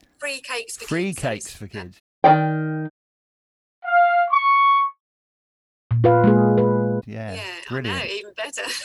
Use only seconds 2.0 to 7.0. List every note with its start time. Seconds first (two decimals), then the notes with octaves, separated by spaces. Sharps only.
2.24 D#3 F3 D5 G5
3.85 F5
4.31 C#6
5.91 A#2
6.04 F4 B4 F5
6.24 G#3 A#3 G#4
6.58 B4